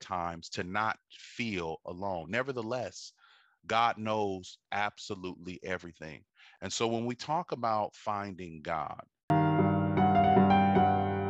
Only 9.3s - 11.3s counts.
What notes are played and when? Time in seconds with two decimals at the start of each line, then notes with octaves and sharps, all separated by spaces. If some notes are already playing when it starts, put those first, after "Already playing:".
Already playing: G2 D#3 G3 F5
9.59 G2
9.97 G2 F#5
10.15 F5
10.24 F#5
10.36 G2
10.50 G5
10.75 G2 F#5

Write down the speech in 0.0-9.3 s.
times to not feel alone. Nevertheless, God knows absolutely everything. And so when we talk about finding God,